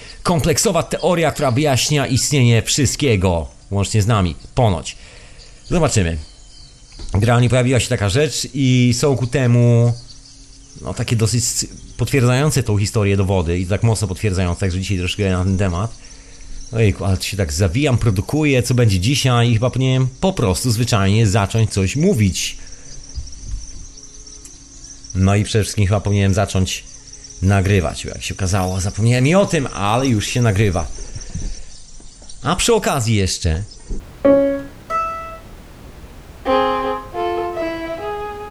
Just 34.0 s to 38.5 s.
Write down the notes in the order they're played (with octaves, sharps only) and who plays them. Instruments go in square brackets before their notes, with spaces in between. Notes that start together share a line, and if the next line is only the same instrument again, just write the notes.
[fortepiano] C#4
[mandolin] E5
[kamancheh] C4 G#4
F4 A4
E4 E5
G#4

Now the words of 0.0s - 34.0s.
Kompleksowa teoria, która wyjaśnia istnienie wszystkiego, łącznie z nami, ponoć. Zobaczymy. Generalnie pojawiła się taka rzecz i są ku temu no, takie dosyć potwierdzające tą historię dowody i tak mocno potwierdzające, także dzisiaj troszkę na ten temat. Ojejku, ale się tak zawijam, produkuję, co będzie dzisiaj i chyba powinienem po prostu zwyczajnie zacząć coś mówić. No i przede wszystkim chyba powinienem zacząć nagrywać, jak się okazało, zapomniałem i o tym, ale już się nagrywa. A przy okazji jeszcze,